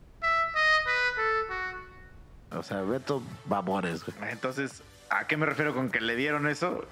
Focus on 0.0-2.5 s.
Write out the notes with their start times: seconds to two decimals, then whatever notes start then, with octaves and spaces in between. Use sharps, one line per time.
0.23 E5
0.55 D#5
0.87 B4
1.18 A4
1.50 F#4